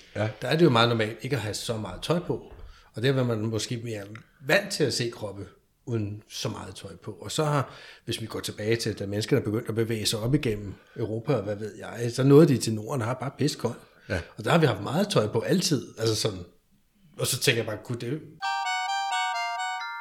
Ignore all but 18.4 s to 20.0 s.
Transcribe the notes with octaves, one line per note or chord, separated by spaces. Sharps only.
G5 A#5 D6 G6
F#5
G5
F#5 A#5 D6 G6
F5
F#5
F6 A6 C7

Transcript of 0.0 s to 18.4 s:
Ja. Der er det jo meget normalt ikke at have så meget tøj på. Og der er man måske mere vant til at se kroppe uden så meget tøj på. Og så har, hvis vi går tilbage til, da menneskerne begyndte at bevæge sig op igennem Europa, og hvad ved jeg, så nåede de til Norden og har bare piskold. Ja. Og der har vi haft meget tøj på altid. Altså sådan, og så tænker jeg bare, kunne det